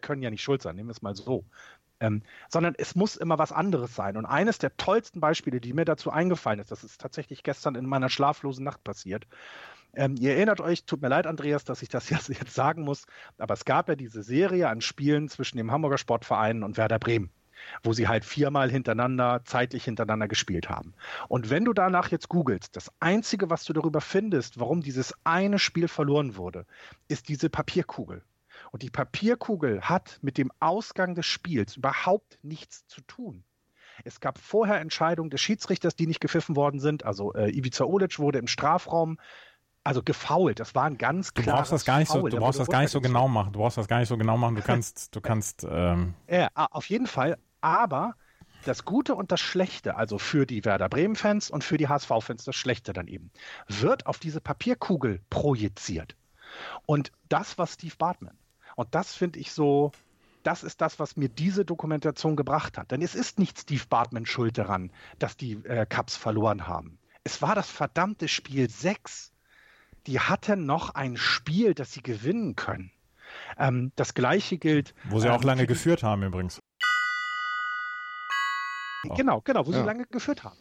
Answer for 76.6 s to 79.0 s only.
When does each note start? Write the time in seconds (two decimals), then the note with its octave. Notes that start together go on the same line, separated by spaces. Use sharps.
76.81 D#6 F#6 B6 F#7
78.30 C#6 G#6 B6 F#7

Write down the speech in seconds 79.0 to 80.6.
Auch. Genau, genau, wo ja. sie lange geführt haben.